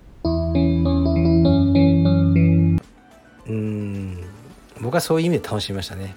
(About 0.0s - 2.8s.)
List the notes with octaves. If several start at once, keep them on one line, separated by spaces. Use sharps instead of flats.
E2 E4
E3 C#4
E2 C#4
E4
E3
E4
F#2 C#4
E3 C#4
F#2 C#4
E3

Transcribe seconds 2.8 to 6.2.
うん僕はそういう意味で楽しみましたね。